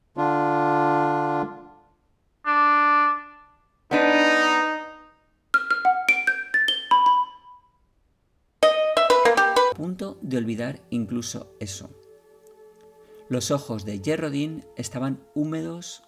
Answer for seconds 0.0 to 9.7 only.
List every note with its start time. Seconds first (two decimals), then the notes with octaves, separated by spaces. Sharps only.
0.17 D3 D4 F4
2.46 D4
3.91 B3 D4 D#4 B4
5.54 F6
5.71 F6
5.85 F#5
6.09 D7
6.27 G6
6.54 A6
6.68 G7
6.91 B5
7.06 B5
8.63 D#5
8.97 E5
9.10 B4
9.25 A#3
9.37 G4
9.56 B4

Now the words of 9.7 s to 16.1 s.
punto de olvidar incluso eso. Los ojos de Gerrodin estaban húmedos